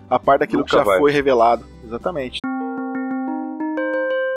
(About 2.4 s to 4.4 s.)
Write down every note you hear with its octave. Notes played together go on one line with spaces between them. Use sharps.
C4
A#4
C4
C4
C4
D#4
D#4
D#4
C5
C5
C5